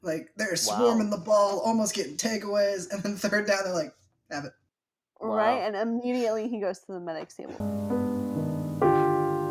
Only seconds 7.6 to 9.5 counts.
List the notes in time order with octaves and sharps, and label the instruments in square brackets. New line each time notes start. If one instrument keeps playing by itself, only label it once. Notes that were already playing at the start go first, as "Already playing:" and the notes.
Already playing: [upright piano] G2 G#3
B3
D#3
[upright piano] D3 [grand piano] F4 G4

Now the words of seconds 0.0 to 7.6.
Like they're swarming the ball, almost getting takeaways, and then third down, they're like, have it. Right, and immediately he goes to the medics table.